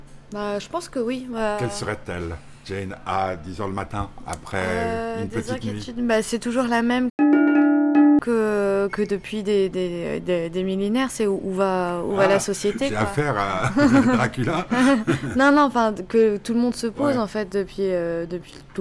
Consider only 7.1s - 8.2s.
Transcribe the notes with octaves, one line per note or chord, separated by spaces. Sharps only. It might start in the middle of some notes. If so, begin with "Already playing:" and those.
D4
E4
E4
D4
E4
D4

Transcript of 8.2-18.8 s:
que, que depuis des, des, des, millénaires, c'est où, va, où va la ah, société. J'ai affaire à Dracula. non, non, enfin que tout le monde se pose en fait depuis, euh, depuis tout